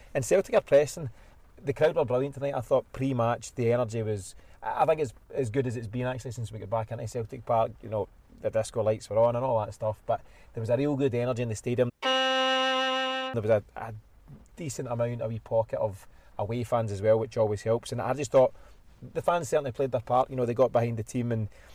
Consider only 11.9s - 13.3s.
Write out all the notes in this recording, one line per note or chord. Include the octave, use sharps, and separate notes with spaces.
C4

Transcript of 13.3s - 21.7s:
There was a, a decent amount, a wee pocket of away fans as well, which always helps. And I just thought the fans certainly played their part. You know, they got behind the team, and